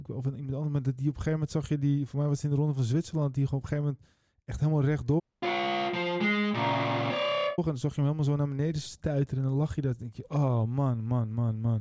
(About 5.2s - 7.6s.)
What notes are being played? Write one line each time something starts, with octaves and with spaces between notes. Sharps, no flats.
F4 C#5
F3
G#3
A#2 C#3
C#5 D5